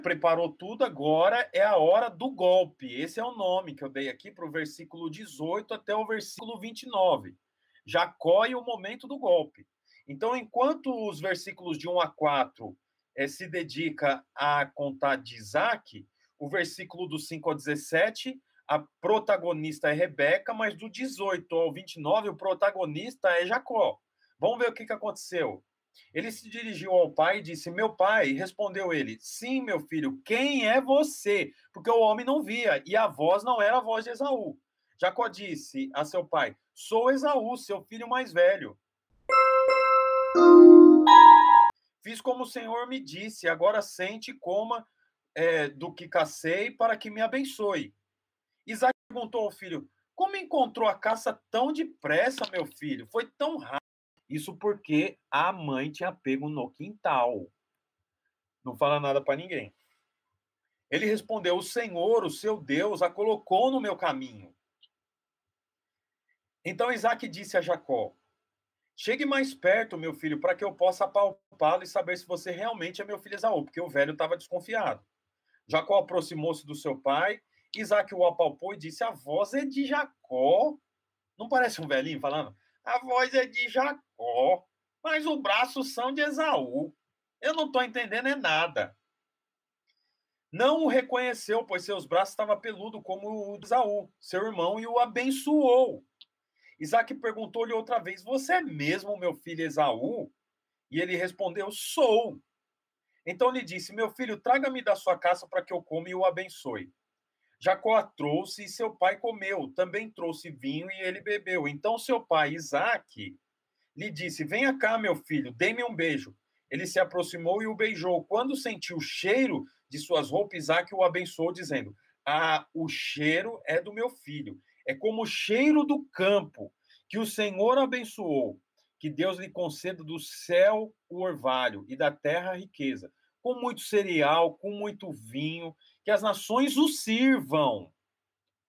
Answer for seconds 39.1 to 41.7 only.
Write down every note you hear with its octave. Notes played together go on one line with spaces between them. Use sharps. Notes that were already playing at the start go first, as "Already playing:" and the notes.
C5 E6
C5 E6
C4 D#4 F4
G#5 A#5 B5 G#6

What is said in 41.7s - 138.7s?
Fiz como o Senhor me disse, agora sente e coma é, do que cacei para que me abençoe. Isaac perguntou ao filho: Como encontrou a caça tão depressa, meu filho? Foi tão rápido. Isso porque a mãe tinha pego no quintal. Não fala nada para ninguém. Ele respondeu: O Senhor, o seu Deus, a colocou no meu caminho. Então Isaac disse a Jacó: Chegue mais perto, meu filho, para que eu possa apalpá-lo e saber se você realmente é meu filho Esaú, porque o velho estava desconfiado. Jacó aproximou-se do seu pai, Isaac o apalpou e disse: A voz é de Jacó. Não parece um velhinho falando? A voz é de Jacó, mas os braços são de Esaú. Eu não estou entendendo é nada. Não o reconheceu, pois seus braços estavam peludos como o de Isaú, seu irmão, e o abençoou. Isaac perguntou-lhe outra vez: Você é mesmo meu filho Esaú? E ele respondeu: Sou. Então lhe disse: Meu filho, traga-me da sua casa para que eu coma e o abençoe. Jacó trouxe e seu pai comeu. Também trouxe vinho e ele bebeu. Então seu pai, Isaac, lhe disse: Venha cá, meu filho, dê-me um beijo. Ele se aproximou e o beijou. Quando sentiu o cheiro de suas roupas, Isaac o abençoou, dizendo: Ah, o cheiro é do meu filho. É como o cheiro do campo que o Senhor abençoou. Que Deus lhe conceda do céu o orvalho e da terra a riqueza. com muito cereal, com muito vinho, que as nações o sirvam.